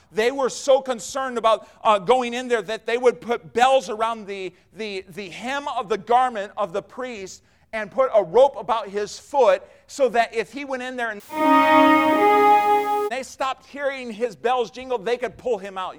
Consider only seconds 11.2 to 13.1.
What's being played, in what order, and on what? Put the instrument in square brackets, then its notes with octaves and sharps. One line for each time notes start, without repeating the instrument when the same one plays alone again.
[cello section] C#4 D#4
G#4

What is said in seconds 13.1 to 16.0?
they stopped hearing his bells jingle, they could pull him out.